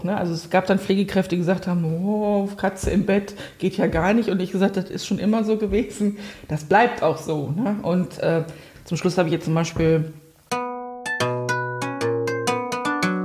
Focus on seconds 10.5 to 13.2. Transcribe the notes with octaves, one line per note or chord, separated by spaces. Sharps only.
B3
A5
B2
B4
C#4
A#2
C5
B3
B3
D4
F#3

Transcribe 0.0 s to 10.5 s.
Ne? Also es gab dann Pflegekräfte, die gesagt haben, oh, Katze im Bett geht ja gar nicht. Und ich gesagt, das ist schon immer so gewesen. Das bleibt auch so. Ne? Und äh, zum Schluss habe ich jetzt zum Beispiel